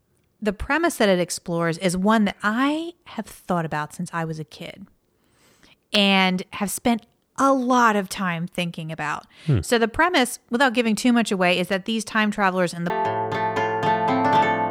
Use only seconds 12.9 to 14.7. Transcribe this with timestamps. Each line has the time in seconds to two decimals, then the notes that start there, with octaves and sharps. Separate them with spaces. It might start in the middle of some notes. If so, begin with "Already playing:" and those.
Already playing: F3 A3 G4
13.05 A2
13.32 F3 A3
13.56 A2 F4
13.83 F3 A3
14.08 A2 C4
14.24 D4
14.33 F3 A3
14.42 A4